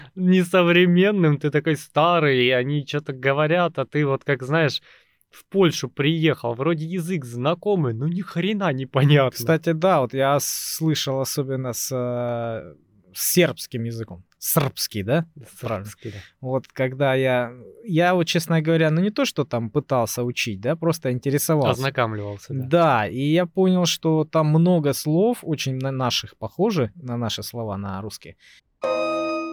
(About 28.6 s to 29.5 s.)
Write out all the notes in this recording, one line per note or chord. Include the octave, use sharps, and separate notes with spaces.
E2 C5 D#5 D#6